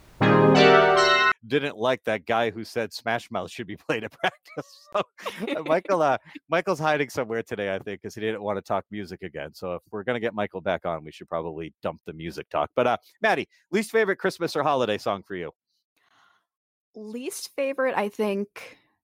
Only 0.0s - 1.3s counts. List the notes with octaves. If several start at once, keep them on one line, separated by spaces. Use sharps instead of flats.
A#2 D#3 G3 C4 G#4
F#4 G4 A#4 D5 E5 F#5
C6 E6 F#6 A#6